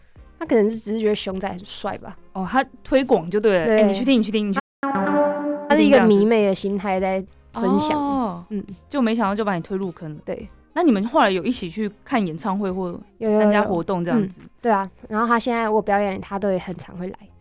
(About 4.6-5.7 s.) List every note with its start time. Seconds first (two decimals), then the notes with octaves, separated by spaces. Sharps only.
4.83 C#4
4.95 G3
5.07 D4